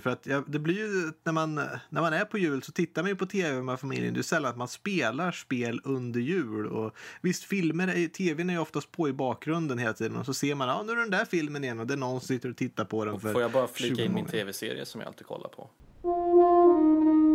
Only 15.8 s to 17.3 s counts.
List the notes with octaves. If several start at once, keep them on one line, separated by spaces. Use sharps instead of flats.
F4
F4
D#4
D#4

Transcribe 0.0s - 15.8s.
För att ja, det blir ju när man, när man är på jul så tittar man ju på tv med familjen. Det är sällan att man spelar spel under jul. Och visst, filmer, är- tvn är ju oftast på i bakgrunden hela tiden. Och så ser man, ja nu är den där filmen igen och det är någon som sitter och tittar på den. För Får jag bara 20 flika in min tv-serie som jag alltid kollar på?